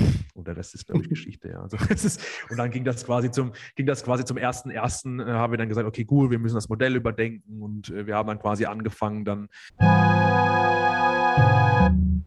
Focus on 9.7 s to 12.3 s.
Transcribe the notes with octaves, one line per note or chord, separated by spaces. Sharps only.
G#2 E3 F3 G3 B3 G#5
G#2 B2 D3
F1 D#2 F#3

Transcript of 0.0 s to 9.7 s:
Und der Rest ist, glaube ich, Geschichte, ja. Also, es ist, und dann ging das quasi zum, ging das quasi zum ersten, ersten, äh, haben wir dann gesagt, okay, cool, wir müssen das Modell überdenken und äh, wir haben dann quasi angefangen, dann